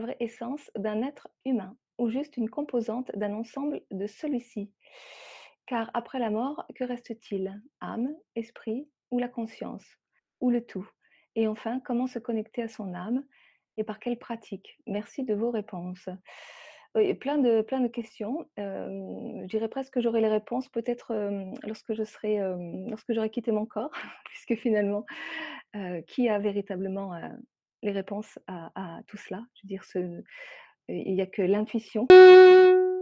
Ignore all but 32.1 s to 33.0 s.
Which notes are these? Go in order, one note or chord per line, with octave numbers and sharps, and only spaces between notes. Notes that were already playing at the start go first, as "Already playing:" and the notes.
Already playing: F#4